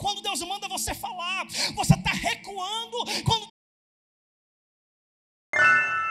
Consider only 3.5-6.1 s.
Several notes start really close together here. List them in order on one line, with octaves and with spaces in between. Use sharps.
C7 A6 F#6 E6 E7